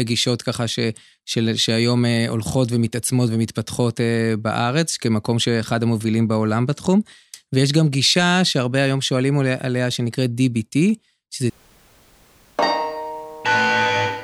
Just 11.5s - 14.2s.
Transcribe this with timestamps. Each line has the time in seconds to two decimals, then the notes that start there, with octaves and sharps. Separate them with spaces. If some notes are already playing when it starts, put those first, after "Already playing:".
12.59 D#3 A#5
13.46 B4 A5